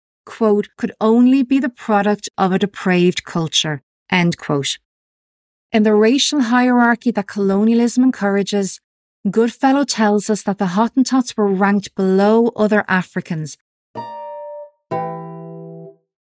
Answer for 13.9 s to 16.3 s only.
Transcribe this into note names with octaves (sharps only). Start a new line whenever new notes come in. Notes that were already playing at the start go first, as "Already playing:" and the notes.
D5 A#5
E3 G4